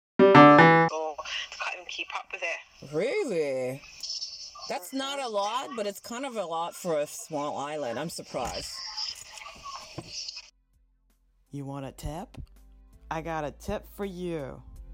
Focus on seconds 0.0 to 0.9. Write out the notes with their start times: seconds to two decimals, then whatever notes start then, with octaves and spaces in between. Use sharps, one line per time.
0.19 G3
0.35 D3
0.59 E3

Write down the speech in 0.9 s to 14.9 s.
or I can't even keep up with it. Really? That's mm-hmm. not a lot, but it's kind of a lot for a small island. I'm surprised. You want a tip? I got a tip for you.